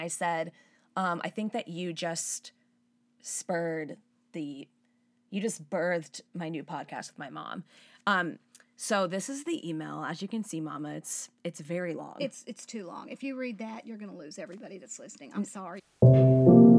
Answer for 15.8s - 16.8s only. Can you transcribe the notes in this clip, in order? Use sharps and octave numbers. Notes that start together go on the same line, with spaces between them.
C3
F3 A#3 G4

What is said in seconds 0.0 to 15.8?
I said, um, I think that you just spurred the you just birthed my new podcast with my mom. Um, so this is the email. As you can see, Mama, it's it's very long. it's it's too long. If you read that, you're going to lose everybody that's listening. I'm sorry.